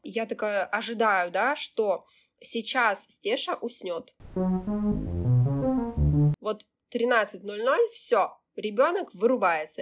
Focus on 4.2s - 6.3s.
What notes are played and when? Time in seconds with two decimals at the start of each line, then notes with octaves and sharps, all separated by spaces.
4.36 F#3
4.67 G#3
4.92 G#1
5.06 F2
5.24 B2
5.46 C#3
5.62 C4
5.77 A#3
5.97 D2
6.13 D3